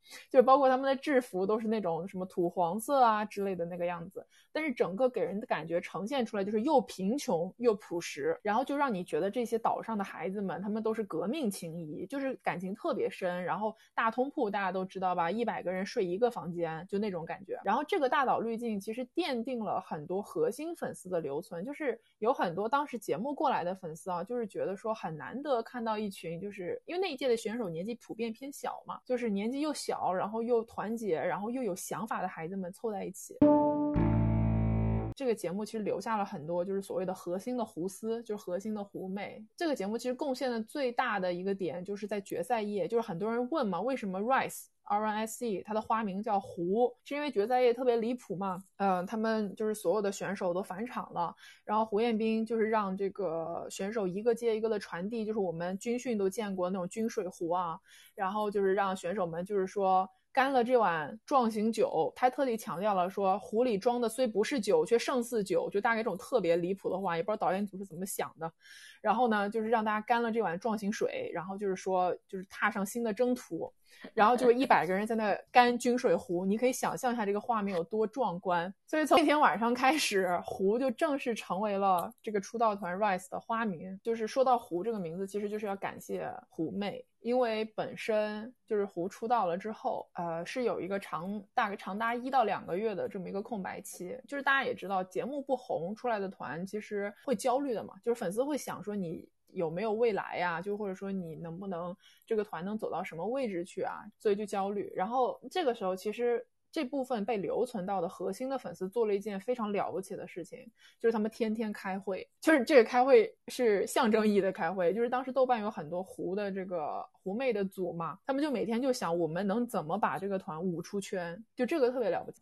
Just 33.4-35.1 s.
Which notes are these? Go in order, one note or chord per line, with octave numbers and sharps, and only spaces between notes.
D4
A1 A2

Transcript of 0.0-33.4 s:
就是包括他们的制服都是那种什么土黄色啊之类的那个样子。但是整个给人的感觉呈现出来就是又贫穷又朴实，然后就让你觉得这些岛上的孩子们他们都是革命情谊，就是感情特别深。然后大通铺大家都知道吧，一百个人睡一个房间，就那种感觉。然后这个大岛滤镜其实。是奠定了很多核心粉丝的留存，就是有很多当时节目过来的粉丝啊，就是觉得说很难得看到一群，就是因为那一届的选手年纪普遍偏小嘛，就是年纪又小，然后又团结，然后又有想法的孩子们凑在一起。